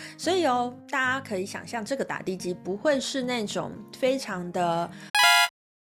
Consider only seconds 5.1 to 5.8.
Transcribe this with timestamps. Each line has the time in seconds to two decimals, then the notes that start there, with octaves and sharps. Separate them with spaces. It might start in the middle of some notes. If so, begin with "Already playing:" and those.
5.15 G#5
5.19 B5
5.23 F5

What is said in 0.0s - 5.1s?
所以哦，大家可以想象，这个打地基不会是那种非常的，